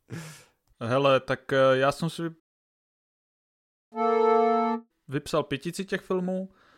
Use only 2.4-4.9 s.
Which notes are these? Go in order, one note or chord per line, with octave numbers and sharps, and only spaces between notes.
A#3 A4